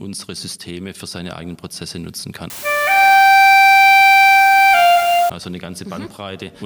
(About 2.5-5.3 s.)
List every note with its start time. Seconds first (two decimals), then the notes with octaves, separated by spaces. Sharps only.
2.65 D5
2.88 G5
4.74 F5
4.98 F5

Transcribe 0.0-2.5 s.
unsere Systeme für seine eigenen Prozesse nutzen kann.